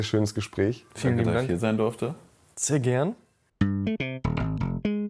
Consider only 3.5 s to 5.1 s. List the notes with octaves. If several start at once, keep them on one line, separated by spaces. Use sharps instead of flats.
G2
A3
C3
D#1
G#1
F1
G#3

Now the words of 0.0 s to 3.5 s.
schönes Gespräch. Vielen Danke, lieben dass ich Dank. hier sein durfte. Sehr gern.